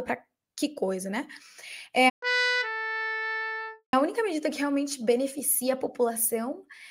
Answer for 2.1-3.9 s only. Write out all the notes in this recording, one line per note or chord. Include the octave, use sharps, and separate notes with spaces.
B4
A4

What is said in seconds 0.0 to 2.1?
para que coisa, né? É